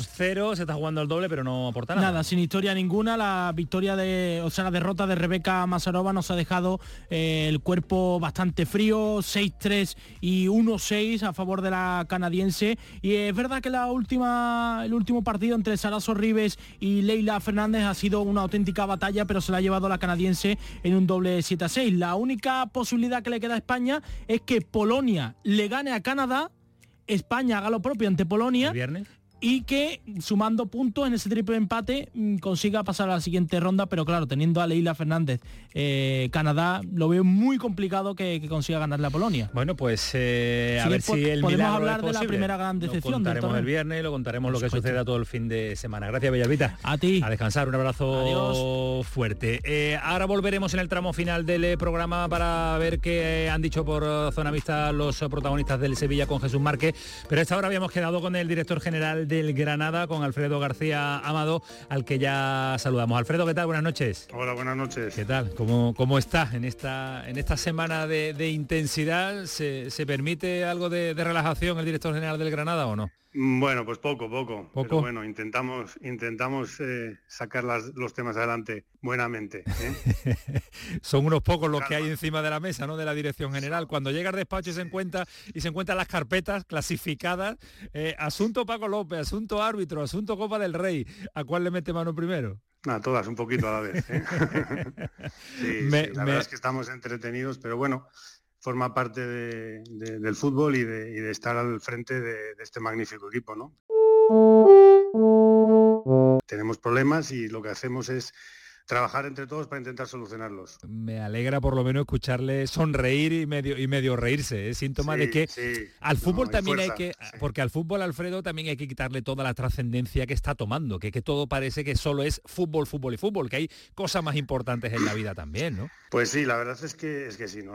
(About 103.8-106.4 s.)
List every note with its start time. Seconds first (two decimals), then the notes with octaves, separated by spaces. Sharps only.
103.91 A4
104.30 A3
104.65 G4
105.15 A3
105.66 A3
106.06 C3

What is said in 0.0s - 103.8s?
2-0, se está jugando el doble, pero no aporta nada. Nada, sin historia ninguna, la victoria de, o sea, la derrota de Rebeca Mazarova nos ha dejado eh, el cuerpo bastante frío, 6-3 y 1-6 a favor de la canadiense. Y es verdad que la última, el último partido entre Sara Sorribes y Leila Fernández ha sido una auténtica batalla, pero se la ha llevado la canadiense en un doble 7-6. La única posibilidad que le queda a España es que Polonia le gane a Canadá, España haga lo propio ante Polonia. viernes? Y que sumando puntos en ese triple empate mm, consiga pasar a la siguiente ronda, pero claro, teniendo a Leila Fernández, eh, Canadá, lo veo muy complicado que, que consiga ganar a Polonia. Bueno, pues eh, a Sí, ver po- si el podemos milagro hablar es de la primera gran decepción Lo contaremos el viernes, lo contaremos lo que suceda todo el fin de semana. Gracias, Bellavita. A ti. A descansar, un abrazo fuerte. Eh, ahora volveremos en el tramo final del programa para ver qué han dicho por zona vista los protagonistas del Sevilla con Jesús Márquez. Pero a esta hora habíamos quedado con el director general del Granada, con Alfredo García Amado, al que ya saludamos. Alfredo, ¿qué tal? Buenas noches. Hola, buenas noches. ¿Qué tal? ¿Cómo, cómo está en esta, en esta semana de, de intensidad? ¿Se, se permite algo de, de relajación el director general del Granada o no? Mm, Bueno, pues poco, poco. ¿Poco? Pero bueno, intentamos, intentamos eh, sacar las- los temas adelante buenamente. ¿eh? Son unos pocos los que hay encima de la mesa, ¿no? De la dirección general. Cuando llega al despacho y se encuentra y se encuentran las carpetas clasificadas, eh, asunto Paco López, asunto árbitro, asunto Copa del Rey. ¿A cuál le mete mano primero? Nada, todas un poquito a la vez. sí, Me- sí, la me- verdad es que estamos entretenidos, pero bueno, forma parte de- de- del fútbol y de, y de estar al frente de este magnífico equipo, ¿no?